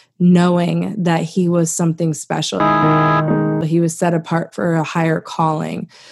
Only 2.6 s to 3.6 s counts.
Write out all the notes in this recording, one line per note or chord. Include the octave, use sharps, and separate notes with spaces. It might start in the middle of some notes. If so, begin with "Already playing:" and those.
Already playing: D#3 G#3 D#4 E4 G#4
D#3
G#3 D#4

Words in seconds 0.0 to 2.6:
knowing that he was something special.